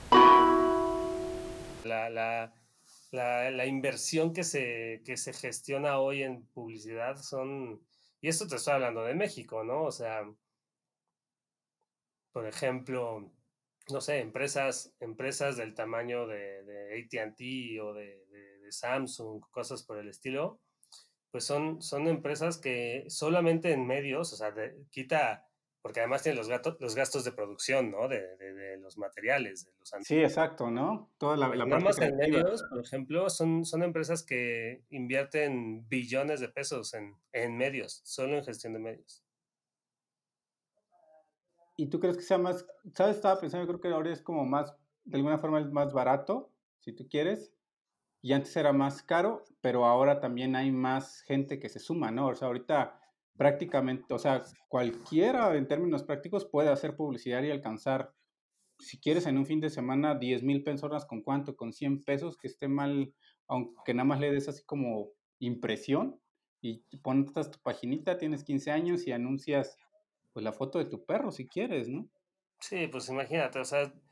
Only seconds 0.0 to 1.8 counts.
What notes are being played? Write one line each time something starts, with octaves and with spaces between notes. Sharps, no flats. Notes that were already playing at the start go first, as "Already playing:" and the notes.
E4 F#4 B5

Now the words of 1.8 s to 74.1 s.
la, la, la, la, inversión que se, que se gestiona hoy en publicidad son, y esto te estoy hablando de México, ¿no? O sea, por ejemplo, no sé, empresas, empresas del tamaño de, de ATT o de, de, Samsung, cosas por el estilo, pues son, son empresas que solamente en medios, o sea, quita, porque además tienen los, gatos, los gastos de producción, ¿no? De, los materiales, de los Sí, exacto, ¿no? Toda la, la más en medios, por ejemplo, son, son empresas que invierten billones de pesos en, en medios, solo en gestión de medios. ¿Y tú crees que sea más, sabes, estaba pensando, yo creo que ahora es como más, de alguna forma es más barato, si tú quieres, y antes era más caro, pero ahora también hay más gente que se suma, ¿no? O sea, ahorita prácticamente, o sea, cualquiera en términos prácticos puede hacer publicidad y alcanzar, si quieres, en un fin de semana, 10 mil personas, ¿con cuánto? Con 100 pesos, que esté mal, aunque nada más le des así como impresión y pones tu paginita, tienes 15 años y anuncias pues la foto de tu perro si quieres, ¿no? Sí, pues imagínate, o sea,